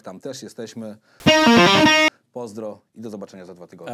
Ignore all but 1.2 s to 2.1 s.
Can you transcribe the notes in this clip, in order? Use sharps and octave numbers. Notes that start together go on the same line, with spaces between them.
D#4
A#3
F3
G3
D#4
D#4